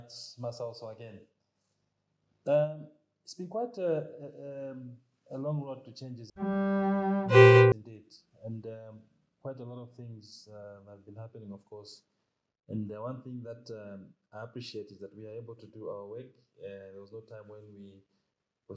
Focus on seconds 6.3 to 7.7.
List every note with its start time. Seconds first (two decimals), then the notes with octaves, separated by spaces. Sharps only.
6.41 G3
7.30 A#2 G4 B4 C5